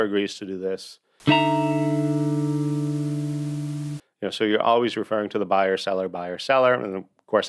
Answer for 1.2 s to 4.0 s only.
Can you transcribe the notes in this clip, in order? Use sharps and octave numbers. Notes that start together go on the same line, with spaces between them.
D3 D#4 E5 A#5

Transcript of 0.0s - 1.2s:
agrees to do this.